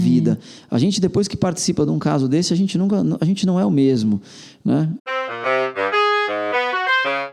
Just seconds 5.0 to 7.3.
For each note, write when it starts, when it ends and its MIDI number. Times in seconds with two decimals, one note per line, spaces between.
5.07 5.25 60
5.28 5.41 46
5.43 5.65 48
5.76 5.87 43
5.92 6.25 68
6.28 6.52 44
6.52 6.69 59
6.73 6.84 66
6.87 7.02 72
7.05 7.22 49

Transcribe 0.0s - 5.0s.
vida. A gente, depois que participa de um caso desse, a gente, nunca, a gente não é o mesmo. Né?